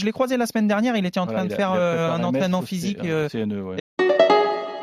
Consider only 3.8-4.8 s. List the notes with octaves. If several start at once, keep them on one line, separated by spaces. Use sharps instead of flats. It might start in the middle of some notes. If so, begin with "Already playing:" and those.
F#4
D5
E5
G#4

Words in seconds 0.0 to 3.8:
Je l'ai croisé la semaine dernière. Il était en Voilà, train de a- faire euh, un entraînement C- physique. au euh, CNE, ouais.